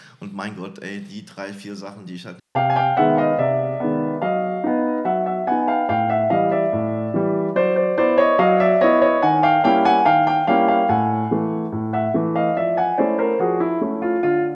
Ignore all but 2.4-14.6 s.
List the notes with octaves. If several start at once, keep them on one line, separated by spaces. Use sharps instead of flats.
C3 F5 G5
G#5
F5 G5
D#3 G#3 B3 E5 F#5
D#5 F5
C3 D5 E5
D#3 G#3 B3
F#3 D#5 F5
B3 D#4
F#3 E5 F#5
E5 F#5
B3 D#4 F#5 G#5
F5 G5
A2 F5 G5
E5 F#5
E3 G3 D#5 F5
D5 E5
A2
E3 G3
F#3 C5 D5
C5 D5
B3 E4 C5 D5
C#5 D#5
F#3 D#5 F5
D5 E5
B3 E4 C#5 D#5
C#5 D#5
D#3 F#5 G#5
F5 G5
G3 A#3 C#4 E4 F5 G5
F#5 G#5
D#3 F5 G5
F5 G5
G3 A#3 C#4 E4 F5 G5
F5 G5
A2 F#5 G#5
E3 A3
A2
E5 F#5
E3 A3
D#5 F5
F3 D5 E5
F#5 G#5
A3 C#4 E4 C5 D5
A#4 C5
F3 F#4 G#4
E4
A3 C#4 E4
F4
D3 F4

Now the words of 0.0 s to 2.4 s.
Und mein Gott, ey, die drei, vier Sachen, die ich halt